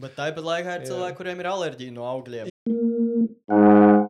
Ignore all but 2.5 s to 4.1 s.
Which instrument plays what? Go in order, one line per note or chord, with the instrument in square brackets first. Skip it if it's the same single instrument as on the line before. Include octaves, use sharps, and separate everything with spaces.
[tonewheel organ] A#3
[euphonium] G#2 [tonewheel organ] F#5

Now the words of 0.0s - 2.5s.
Bet tāpat laikā ir cilvēki, kuriem ir alerģija no augļiem.